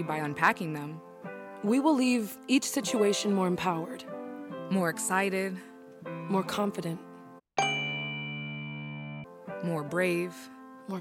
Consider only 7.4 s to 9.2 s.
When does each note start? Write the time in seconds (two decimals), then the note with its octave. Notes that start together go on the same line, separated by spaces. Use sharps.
7.58 D2 C#3 G5 D7 F#7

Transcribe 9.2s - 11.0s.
more brave, more